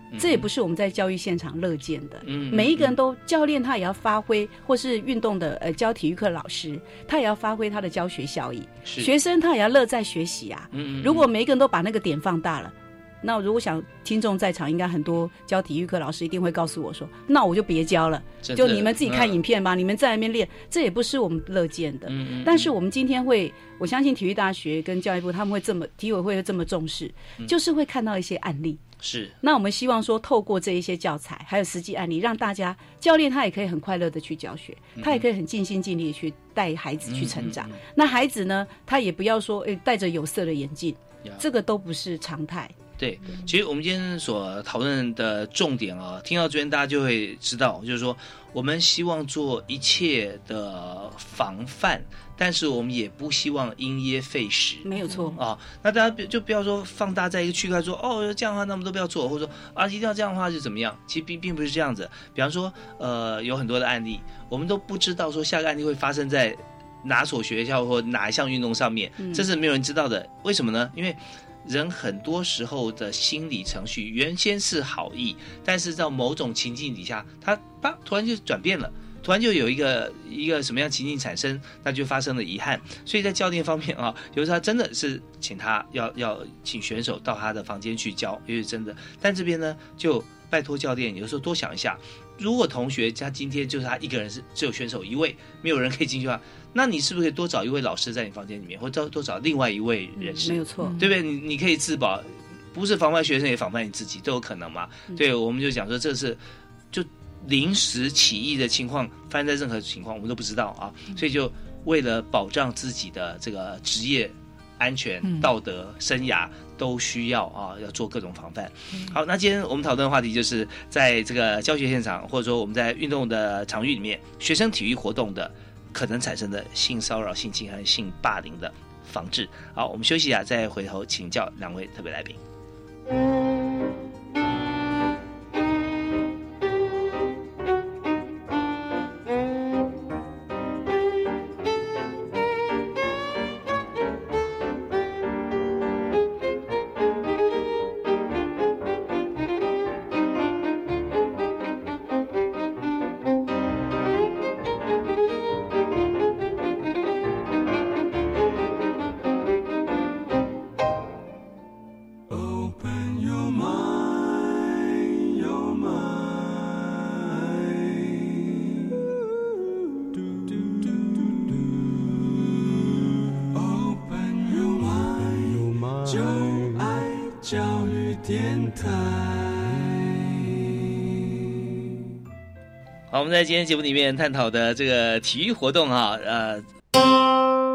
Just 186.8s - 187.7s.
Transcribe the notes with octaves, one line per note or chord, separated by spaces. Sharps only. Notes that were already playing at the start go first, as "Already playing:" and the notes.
C4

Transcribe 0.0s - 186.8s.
这也不是我们在教育现场乐见的。嗯，每一个人都教练他也要发挥，或是运动的呃教体育课老师，他也要发挥他的教学效益。学生他也要乐在学习啊。嗯如果每一个人都把那个点放大了，那如果想听众在场，应该很多教体育课老师一定会告诉我说，那我就别教了，就你们自己看影片吧，你们在那边练，这也不是我们乐见的。嗯但是我们今天会，我相信体育大学跟教育部他们会这么体委会会这么重视，就是会看到一些案例。是，那我们希望说，透过这一些教材，还有实际案例，让大家教练他也可以很快乐的去教学，他也可以很尽心尽力去带孩子去成长。那孩子呢，他也不要说，诶，戴着有色的眼镜，这个都不是常态。对，其实我们今天所讨论的重点啊，听到这边大家就会知道，就是说，我们希望做一切的防范。但是我们也不希望因噎废食，没有错啊。那大家就不要说放大在一个区块说哦这样的话，那么都不要做，或者说啊一定要这样的话就怎么样？其实并并不是这样子。比方说，呃，有很多的案例，我们都不知道说下个案例会发生在哪所学校或哪一项运动上面，这是没有人知道的。为什么呢？因为人很多时候的心理程序原先是好意，但是在某种情境底下，他啪突然就转变了。突然就有一个一个什么样情境产生，那就发生了遗憾。所以在教练方面啊， 有时候他真的是请他要要请选手到他的房间去教，因为真的。但这边呢，就拜托教练有时候多想一下，如果同学他今天就是他一个人是只有选手一位，没有人可以进去的话，那你是不是可以多找一位老师在你房间里面，或者多找另外一位人士？没有错，对不对？你你可以自保，不是防范学生也防范你自己都有可能嘛。对，我们就讲说这是就。临时起意的情况发生在任何情况，我们都不知道啊，所以就为了保障自己的这个职业安全、道德、生涯，都需要啊，要做各种防范。好，那今天我们讨论的话题就是在这个教学现场，或者说我们在运动的场域里面，学生体育活动的可能产生的性骚扰、性侵害、性霸凌的防治。好，我们休息一下，再回头请教两位特别来宾。在今天节目里面探讨的这个体育活动啊，呃，